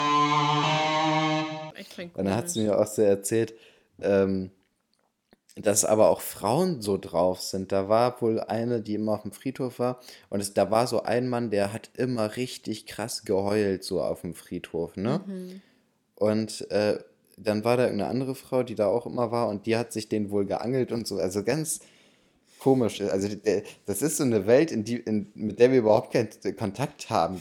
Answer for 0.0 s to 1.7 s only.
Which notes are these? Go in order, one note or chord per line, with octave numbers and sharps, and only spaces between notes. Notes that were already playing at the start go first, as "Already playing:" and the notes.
Already playing: D3
D#3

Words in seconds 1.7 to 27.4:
Das und dann hat sie mir auch so erzählt, ähm, dass aber auch Frauen so drauf sind. Da war wohl eine, die immer auf dem Friedhof war. Und es, da war so ein Mann, der hat immer richtig krass geheult, so auf dem Friedhof, ne? Mhm. Und äh, dann war da irgendeine andere Frau, die da auch immer war und die hat sich den wohl geangelt und so. Also ganz komisch. Also das ist so eine Welt, in die, in, mit der wir überhaupt keinen Kontakt haben,